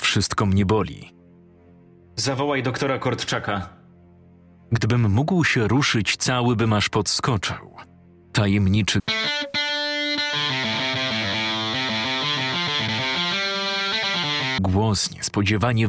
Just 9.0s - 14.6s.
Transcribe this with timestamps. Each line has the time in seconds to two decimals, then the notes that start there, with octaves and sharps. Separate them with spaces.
9.09 A3
9.24 D4
9.55 D4
10.18 D4
10.33 D3
10.50 C3
10.65 A2
10.73 D3
10.80 C3
10.96 C3
11.11 A2
11.22 G2
11.32 A2
11.74 C3
11.90 A2
12.05 C3
12.21 D3
12.37 C3
12.52 F3
12.68 D3
12.78 A2
12.89 A2
12.99 C3
13.15 F3
13.31 G3
13.93 A3
14.04 G3
14.14 F3
14.24 D3
14.40 C3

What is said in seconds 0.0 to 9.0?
wszystko mnie boli. Zawołaj doktora Kortczaka. Gdybym mógł się ruszyć, cały bym aż podskoczył. Tajemniczy